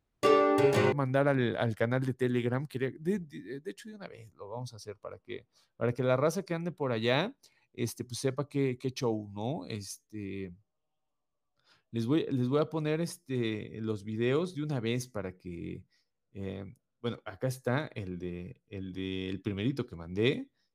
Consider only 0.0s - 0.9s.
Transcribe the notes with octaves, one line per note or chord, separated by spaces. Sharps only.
D4 G4 A4
C#3
G#2 C3 F#3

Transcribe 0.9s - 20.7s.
mandar al, canal de Telegram. De, hecho, de una vez lo vamos a hacer para que, para que la raza que ande por allá, este, pues sepa qué, qué show, ¿no? Este. Les voy, les voy a poner este, los videos de una vez para que, eh, bueno, acá está el de, el de el primerito que mandé.